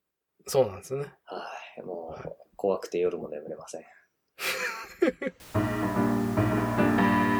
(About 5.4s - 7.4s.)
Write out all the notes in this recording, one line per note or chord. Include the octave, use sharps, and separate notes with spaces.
A#1 G#2
G2
A#2 G3 D4
A#1 G#2
G#2
G2
F2 A#2 G3 D4
G2